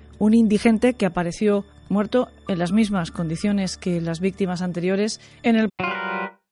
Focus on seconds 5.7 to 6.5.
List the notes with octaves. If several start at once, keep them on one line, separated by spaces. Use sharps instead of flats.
F#3 G3 F4 A#4 B4